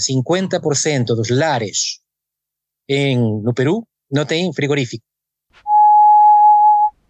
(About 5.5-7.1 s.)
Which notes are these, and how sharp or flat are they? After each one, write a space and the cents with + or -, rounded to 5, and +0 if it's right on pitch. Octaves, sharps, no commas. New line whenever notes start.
G#5 +20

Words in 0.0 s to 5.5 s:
50% dos lares no Peru não têm frigorífico.